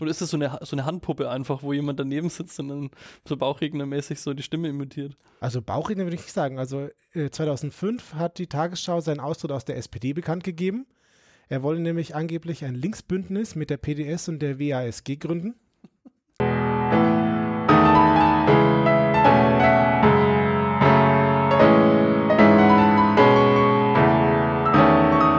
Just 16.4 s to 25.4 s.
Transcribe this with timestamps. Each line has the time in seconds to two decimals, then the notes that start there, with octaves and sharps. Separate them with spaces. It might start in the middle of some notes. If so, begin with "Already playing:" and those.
Already playing: E2 B2 G#3
16.90 A2 E3 B3
17.69 E2 D#3 A3 D#6
17.85 A5
17.95 B5
18.16 G#5
18.20 A5
18.47 C#3 E3 G#3
18.86 E5
19.14 A5
19.24 E2 B2 A3 C#4 G#5
19.60 F#5
19.64 E5
20.03 F#2 C#3 G#3
20.81 F#2 C#3 F#3 A3 C#4
21.51 C#5
21.59 A2 E3 G#3 C#4 D#5
22.30 D#5
22.38 G#2 E3 G#3 C#4 E5
22.58 F#5
22.69 B5
22.78 A5
22.97 B5
23.17 B2 G#3 C#4 B5
23.36 C#6
23.56 C#6
23.95 E2 C#3 E3 A3
24.66 E6
24.74 E2 D#3 A3 C#4 D#6
25.12 C#6
25.21 D#6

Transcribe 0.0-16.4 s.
Oder ist das so eine, so eine Handpuppe einfach, wo jemand daneben sitzt und dann so bauchrednermäßig so die Stimme imitiert? Also Bauchredner würde ich nicht sagen. Also äh, 2005 hat die Tagesschau seinen Austritt aus der SPD bekannt gegeben. Er wolle nämlich angeblich ein Linksbündnis mit der PDS und der WASG gründen.